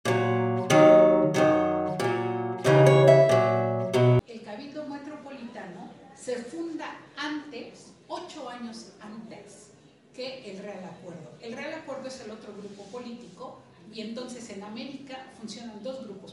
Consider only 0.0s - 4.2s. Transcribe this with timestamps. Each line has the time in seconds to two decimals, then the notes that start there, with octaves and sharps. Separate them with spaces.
0.05 A#2 F#3
0.70 D#2 D#3 F#3
1.34 F#2 D#3 F#3
2.00 A#2 F#3
2.64 D#2 C#3 E3 D#4
2.86 C#5
3.08 E5
3.29 A#2 F#3
3.93 B2 F#3